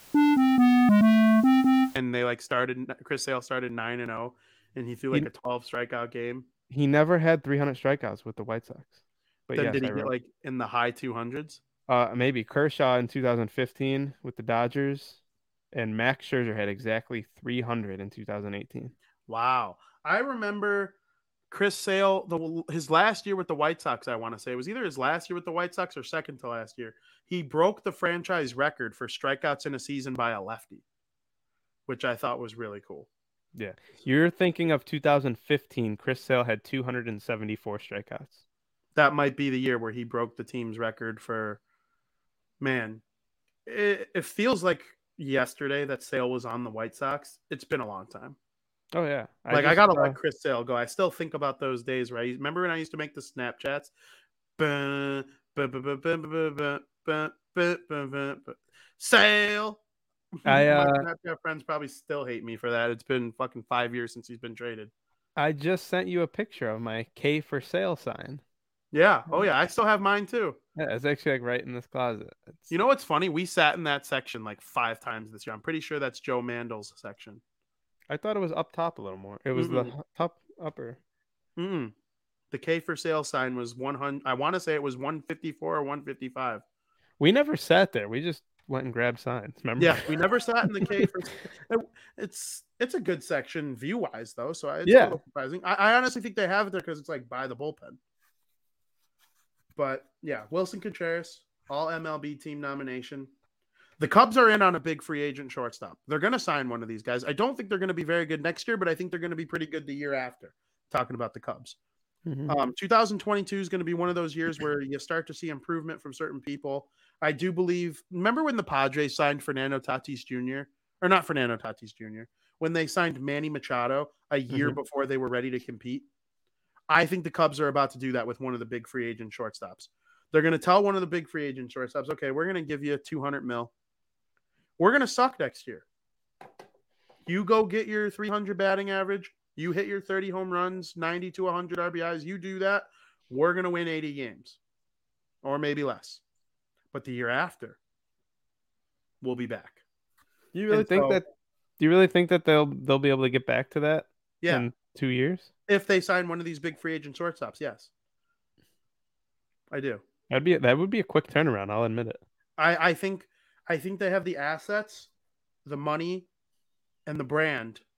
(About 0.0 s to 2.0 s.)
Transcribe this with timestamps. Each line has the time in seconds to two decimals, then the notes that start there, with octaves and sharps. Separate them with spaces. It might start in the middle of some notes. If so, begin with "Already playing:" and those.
0.14 D4
0.37 C4
0.58 B3
0.89 G#3
1.01 A3
1.44 C4
1.64 C4